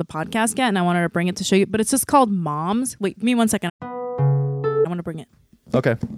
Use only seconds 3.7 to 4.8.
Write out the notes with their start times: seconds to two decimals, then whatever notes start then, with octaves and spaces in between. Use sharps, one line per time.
3.82 B3
4.18 C#3
4.64 A4